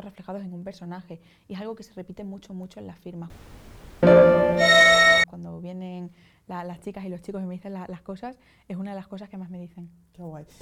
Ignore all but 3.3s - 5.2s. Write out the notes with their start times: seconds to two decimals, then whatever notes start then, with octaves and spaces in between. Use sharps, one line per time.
4.03 F3 D5
4.61 E5 A#6 C#7